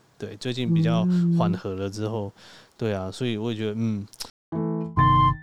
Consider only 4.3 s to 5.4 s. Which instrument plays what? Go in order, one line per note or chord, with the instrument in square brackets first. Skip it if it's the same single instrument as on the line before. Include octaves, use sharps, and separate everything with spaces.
[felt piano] E3 A3
[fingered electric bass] G1 C3 B3 [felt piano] D#3 A6 [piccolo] C6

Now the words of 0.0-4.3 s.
对，最近比较缓和了之后，对啊，所以我也觉得，嗯，